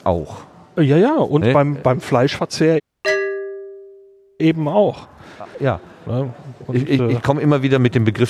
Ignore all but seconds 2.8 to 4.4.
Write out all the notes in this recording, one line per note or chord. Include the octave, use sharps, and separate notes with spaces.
G4 D#5 G#6 B6